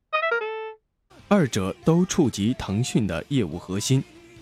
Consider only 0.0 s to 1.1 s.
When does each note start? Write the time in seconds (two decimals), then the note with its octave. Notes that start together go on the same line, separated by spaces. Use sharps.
0.13 D#5
0.22 E5
0.31 A#4
0.41 A4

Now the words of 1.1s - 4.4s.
二者都触及腾讯的业务核心，